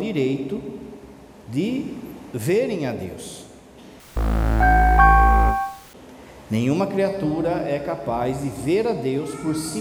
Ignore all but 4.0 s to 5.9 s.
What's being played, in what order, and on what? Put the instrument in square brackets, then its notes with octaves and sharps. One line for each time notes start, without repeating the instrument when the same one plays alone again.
[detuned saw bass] A1
[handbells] F#5 G6
G5 C#6 G6